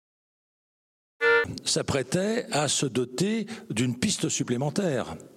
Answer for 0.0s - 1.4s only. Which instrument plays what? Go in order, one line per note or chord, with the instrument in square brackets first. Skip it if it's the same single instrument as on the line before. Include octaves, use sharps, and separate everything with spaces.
[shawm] D4 [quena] A#4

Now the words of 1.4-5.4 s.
s'apprêtaient à se doter d'une piste supplémentaire,